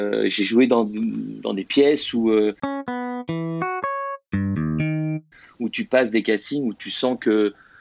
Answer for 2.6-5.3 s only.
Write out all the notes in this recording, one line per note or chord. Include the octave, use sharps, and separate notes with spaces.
C#4
B3
E3
F#4
C#5
G2
D#2
D#3